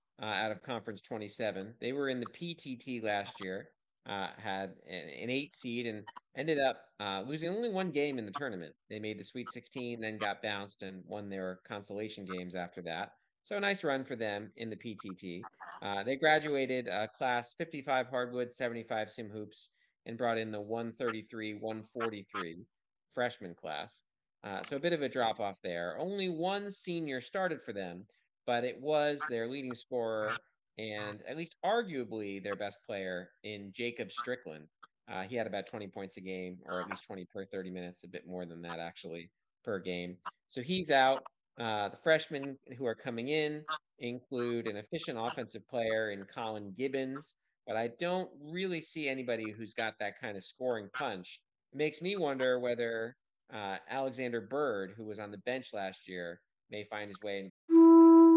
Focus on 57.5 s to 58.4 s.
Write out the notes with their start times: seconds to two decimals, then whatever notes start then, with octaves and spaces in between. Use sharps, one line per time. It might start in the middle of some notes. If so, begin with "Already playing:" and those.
57.71 E4